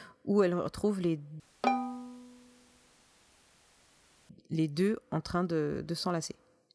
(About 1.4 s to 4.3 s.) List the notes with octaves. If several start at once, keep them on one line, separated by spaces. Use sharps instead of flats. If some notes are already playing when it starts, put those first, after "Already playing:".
B3 G5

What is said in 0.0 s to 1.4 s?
où elle retrouve les,